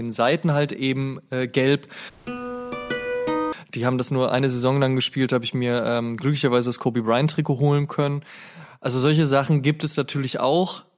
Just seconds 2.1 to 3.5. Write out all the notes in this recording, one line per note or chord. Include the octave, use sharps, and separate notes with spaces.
B3
D5
B4
D#4